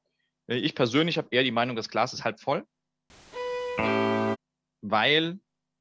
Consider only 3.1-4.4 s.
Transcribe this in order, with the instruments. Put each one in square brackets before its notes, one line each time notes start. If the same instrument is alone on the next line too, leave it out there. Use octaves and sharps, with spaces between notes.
[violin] B4
[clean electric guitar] A2 [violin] C#4 G4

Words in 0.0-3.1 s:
Äh, ich persönlich habe eher die Meinung, das Glas ist halb voll,